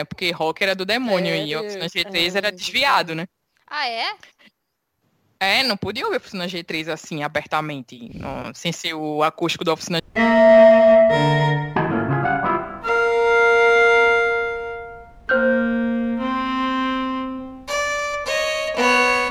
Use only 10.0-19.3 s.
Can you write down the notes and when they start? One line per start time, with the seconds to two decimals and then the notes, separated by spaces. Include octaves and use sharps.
10.16 A#3 E5
11.10 D3 A#4
11.76 D#3 E3 G#3 D#4 F#4 G#4
11.88 G#2 E3 A3 A#3 C#4 F4
12.09 C#3 F4 G#4
12.23 G3 F5 F#5
12.43 G3 B3 E4 F4
12.84 A#4 F5
15.29 A#3 C5 F6 G6
16.19 C4
17.68 D5
18.25 C#5 D#5
18.76 B3 C#5